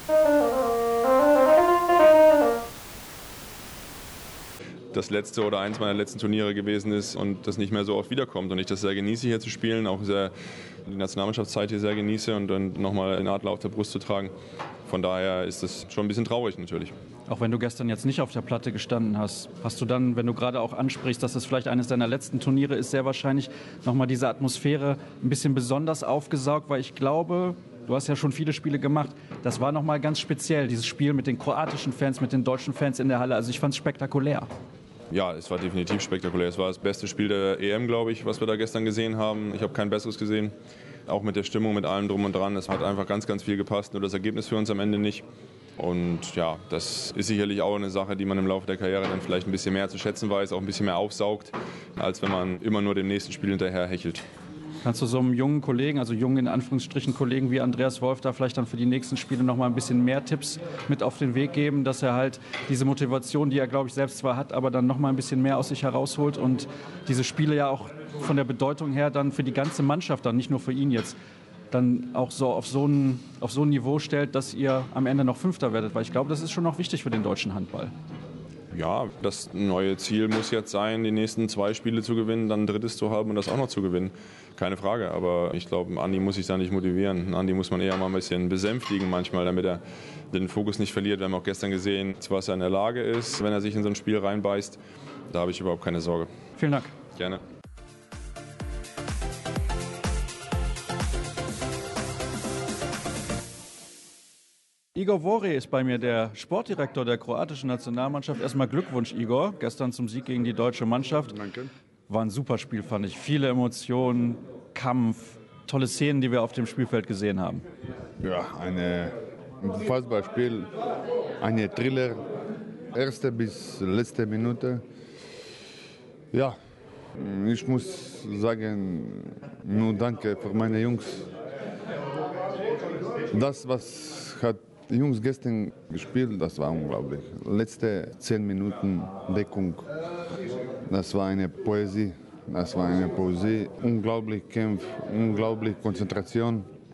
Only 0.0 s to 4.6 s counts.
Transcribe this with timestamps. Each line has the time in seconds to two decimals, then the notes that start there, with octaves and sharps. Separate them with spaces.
0.09 D#4
0.25 D4
0.41 A#3
0.52 C4
0.62 A#3
1.04 C4
1.20 D4
1.36 C4
1.46 D#4
1.57 F4
1.68 F4
1.89 F4
1.99 D#4
2.15 D#4
2.31 D4
2.42 A#3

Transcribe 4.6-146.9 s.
das letzte oder eins meiner letzten Turniere gewesen ist und das nicht mehr so oft wiederkommt. Und ich das sehr genieße, hier zu spielen, auch sehr die Nationalmannschaftszeit hier sehr genieße und dann nochmal den Adler auf der Brust zu tragen. Von daher ist das schon ein bisschen traurig natürlich. Auch wenn du gestern jetzt nicht auf der Platte gestanden hast, hast du dann, wenn du gerade auch ansprichst, dass es vielleicht eines deiner letzten Turniere ist, sehr wahrscheinlich nochmal diese Atmosphäre ein bisschen besonders aufgesaugt, weil ich glaube, du hast ja schon viele Spiele gemacht, das war nochmal ganz speziell, dieses Spiel mit den kroatischen Fans, mit den deutschen Fans in der Halle. Also ich fand es spektakulär ja, es war definitiv spektakulär. Es war das beste Spiel der EM, glaube ich, was wir da gestern gesehen haben. Ich habe kein besseres gesehen. Auch mit der Stimmung, mit allem drum und dran. Es hat einfach ganz, ganz viel gepasst. Nur das Ergebnis für uns am Ende nicht. Und ja, das ist sicherlich auch eine Sache, die man im Laufe der Karriere dann vielleicht ein bisschen mehr zu schätzen weiß, auch ein bisschen mehr aufsaugt, als wenn man immer nur dem nächsten Spiel hinterher hechelt. Kannst du so einem jungen Kollegen, also jungen in Anführungsstrichen Kollegen wie Andreas Wolf, da vielleicht dann für die nächsten Spiele noch mal ein bisschen mehr Tipps mit auf den Weg geben, dass er halt diese Motivation, die er glaube ich selbst zwar hat, aber dann noch mal ein bisschen mehr aus sich herausholt und diese Spiele ja auch von der Bedeutung her dann für die ganze Mannschaft, dann nicht nur für ihn jetzt, dann auch so auf so ein, auf so ein Niveau stellt, dass ihr am Ende noch Fünfter werdet, weil ich glaube, das ist schon noch wichtig für den deutschen Handball. Ja, das neue Ziel muss jetzt sein, die nächsten zwei Spiele zu gewinnen, dann ein drittes zu haben und das auch noch zu gewinnen keine Frage. Aber ich glaube, Andi muss sich da nicht motivieren. Andi muss man eher mal ein bisschen besänftigen manchmal, damit er den Fokus nicht verliert. Wir haben auch gestern gesehen, was er in der Lage ist, wenn er sich in so ein Spiel reinbeißt. Da habe ich überhaupt keine Sorge. Vielen Dank. Gerne. Igor Vore ist bei mir der Sportdirektor der kroatischen Nationalmannschaft. Erstmal Glückwunsch, Igor. Gestern zum Sieg gegen die deutsche Mannschaft. Danke. War ein super Spiel, fand ich. Viele Emotionen, Kampf, tolle Szenen, die wir auf dem Spielfeld gesehen haben. Ja, eine Fußballspiel, eine Thriller, erste bis letzte Minute. Ja, ich muss sagen, nur danke für meine Jungs. Das, was hat die Jungs gestern gespielt, das war unglaublich. Letzte zehn Minuten Deckung, das war eine Poesie. Das war eine Poesie. Unglaublich Kampf, unglaublich Konzentration.